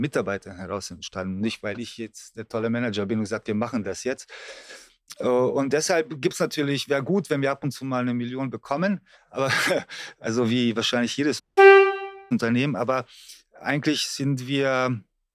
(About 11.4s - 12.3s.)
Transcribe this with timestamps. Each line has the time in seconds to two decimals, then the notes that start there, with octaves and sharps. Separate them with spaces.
11.57 G4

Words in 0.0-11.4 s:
Mitarbeitern heraus entstanden. Nicht, weil ich jetzt der tolle Manager bin und gesagt, wir machen das jetzt. Äh, Und deshalb gibt es natürlich, wäre gut, wenn wir ab und zu mal eine Million bekommen, aber also wie wahrscheinlich jedes